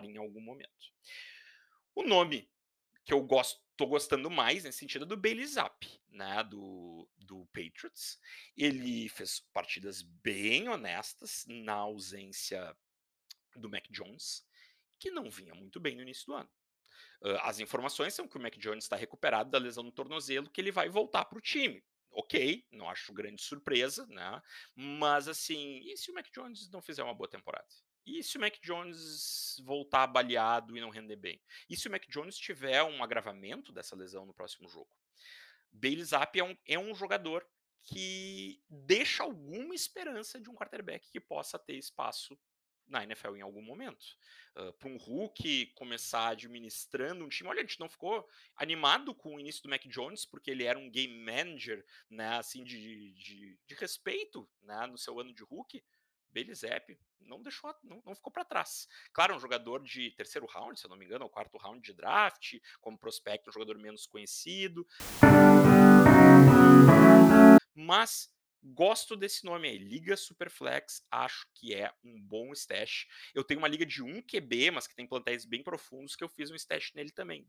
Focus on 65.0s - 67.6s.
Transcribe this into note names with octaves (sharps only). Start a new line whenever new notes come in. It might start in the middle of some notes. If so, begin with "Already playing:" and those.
D3 G3 B3 D4
D3 G3 B3
C#3 F#3 B3 D#4
C#3 F#3 B3
E3 F#3 A3 C#4 E4
F#3 A3 C#4